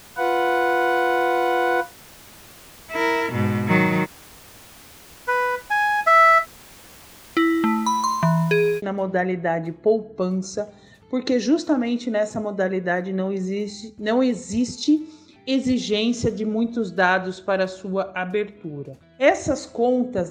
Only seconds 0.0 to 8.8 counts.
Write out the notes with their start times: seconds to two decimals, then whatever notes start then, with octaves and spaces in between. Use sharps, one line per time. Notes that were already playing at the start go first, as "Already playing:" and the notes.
0.17 F4 B4 F#5
2.92 E4 A#4
3.33 G#2 B2
3.68 D#3 F#3
5.28 B4
5.70 G#5
6.07 E5
7.37 E4
7.64 A3
7.86 B5
8.04 C6
8.23 E3
8.51 G#4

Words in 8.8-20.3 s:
na modalidade poupança, porque justamente nessa modalidade não existe, não existe exigência de muitos dados para sua abertura. Essas contas